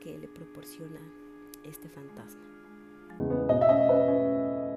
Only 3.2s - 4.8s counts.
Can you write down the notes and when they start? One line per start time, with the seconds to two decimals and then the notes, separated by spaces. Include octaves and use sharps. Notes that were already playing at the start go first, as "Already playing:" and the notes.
Already playing: E2 C#3 G#3 B3
3.30 B3
3.49 B2 D#5
3.61 E5
3.69 C#4 D#5
3.88 C#4 B4
4.08 C#4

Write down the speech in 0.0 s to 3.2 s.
que le proporciona este fantasma.